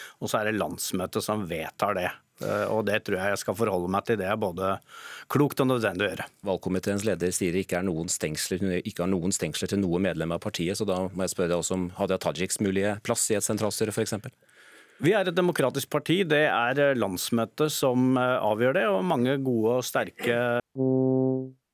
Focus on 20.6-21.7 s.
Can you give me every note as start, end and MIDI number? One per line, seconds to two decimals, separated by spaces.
20.78 21.47 48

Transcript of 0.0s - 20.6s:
Og så er det landsmøtet som vedtar det. Uh, og Det tror jeg jeg skal forholde meg til. Det er både klokt og nødvendig å gjøre. Valgkomiteens leder sier det ikke, ikke har noen stengsler til noe medlem av partiet. så Da må jeg spørre deg også om Hadia Tajiks mulige plass i et sentralstyre f.eks.? Vi er et demokratisk parti. Det er eh, landsmøtet som eh, avgjør det, og mange gode og sterke,